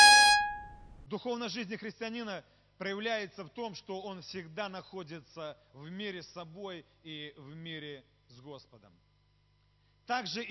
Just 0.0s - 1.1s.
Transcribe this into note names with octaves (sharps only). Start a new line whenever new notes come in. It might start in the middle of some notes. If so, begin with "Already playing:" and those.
Already playing: G#5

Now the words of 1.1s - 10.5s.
духовной жизни христианина проявляется в том, что он всегда находится в мире с собой и в мире с Господом также